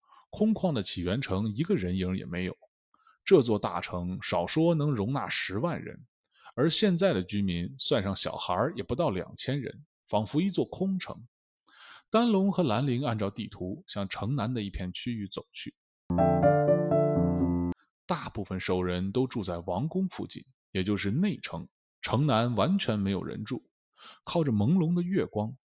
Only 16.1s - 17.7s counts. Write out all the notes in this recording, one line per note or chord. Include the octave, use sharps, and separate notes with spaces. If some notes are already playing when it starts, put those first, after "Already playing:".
Already playing: F2
D3 E5 G5
D3 D5 F5
F3 D5
D3 E5
F2
F2